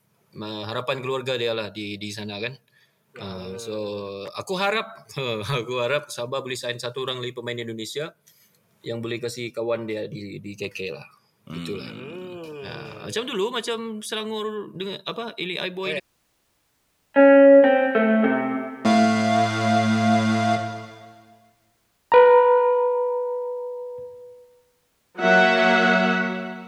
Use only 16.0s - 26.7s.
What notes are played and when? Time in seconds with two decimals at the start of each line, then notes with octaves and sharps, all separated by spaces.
17.16 C#4
17.64 C4
17.95 A3
18.24 C3
18.85 A2 A3 F5
22.12 B4 A#5
25.20 F#3 A#3 E5 F#5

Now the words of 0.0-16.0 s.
uh, harapan keluarga dia lah di di sana kan. Uh, so aku harap aku harap Sabah boleh sign satu orang lagi pemain Indonesia yang boleh kasih kawan dia di di KK lah. Itulah. Hmm. Uh, macam dulu macam Selangor dengan apa Eli Boy Ya.